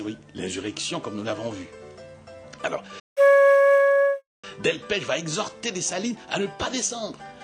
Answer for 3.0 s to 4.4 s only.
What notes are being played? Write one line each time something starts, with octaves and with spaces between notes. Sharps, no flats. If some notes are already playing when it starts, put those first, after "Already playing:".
C#5